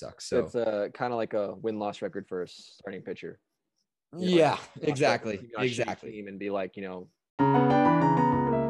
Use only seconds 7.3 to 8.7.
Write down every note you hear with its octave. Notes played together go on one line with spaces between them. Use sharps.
C#3 A#5
B3 F#5
D4 G5
E3 B5
C#3 A#5
B3 A#5
C#2 A#5
A#3
E5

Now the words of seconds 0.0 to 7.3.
sucks. So it's uh, kind of like a win loss record for a starting pitcher. You know, yeah, like exactly, exactly. Team and be like you know